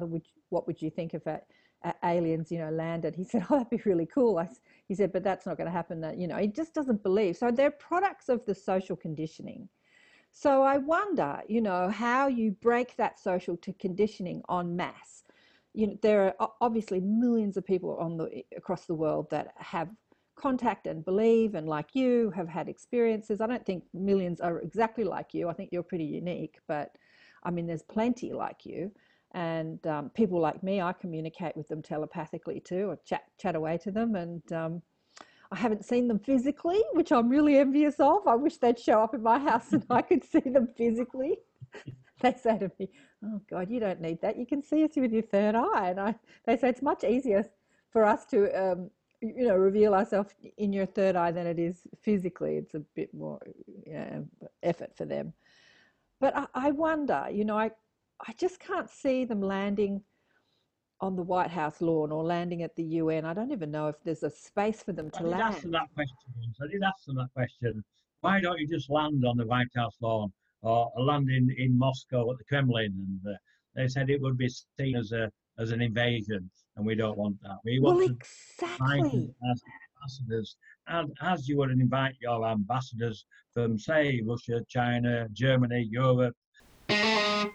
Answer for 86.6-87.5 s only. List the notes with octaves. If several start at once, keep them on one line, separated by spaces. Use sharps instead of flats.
G#3
A3
G#3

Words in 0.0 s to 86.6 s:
Which what would you think if a, a aliens you know landed? He said, "Oh, that'd be really cool." I he said, "But that's not going to happen." That you know, he just doesn't believe. So they're products of the social conditioning. So I wonder, you know, how you break that social conditioning en masse. You know, there are obviously millions of people on the across the world that have contact and believe and like you have had experiences. I don't think millions are exactly like you. I think you're pretty unique but i mean there's plenty like you. And um, people like me i communicate with them telepathically too. Or chat chat away to them and um, i haven't seen them physically which i'm really envious of. I wish they'd show up in my house and i could see them physically they say to me oh god you don't need that. You can see us with your third eye. And i they say it's much easier for us to um, you know reveal ourselves in your third eye than it is physically. It's a bit more you know, effort for them. But I, I wonder you know i i just can't see them landing on the white house lawn or landing at the un i don't even know if there's a space for them I to did ask them that question. I did ask them that question. Why don't you just land on the White House lawn or land in, in Moscow at the Kremlin? And uh, they said it would be seen as a as an invasion, and we don't want that. We want well to exactly as ambassadors, and as you would invite your ambassadors from, say, Russia, China, Germany, Europe.